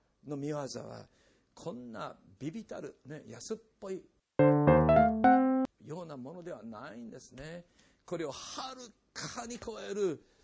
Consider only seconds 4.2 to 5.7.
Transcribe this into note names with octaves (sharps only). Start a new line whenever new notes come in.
D3 C5
D#2 C5
E5
A3 F5
C4 F#5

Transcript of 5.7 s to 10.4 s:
ようなものではないんですね。これをはるかに超える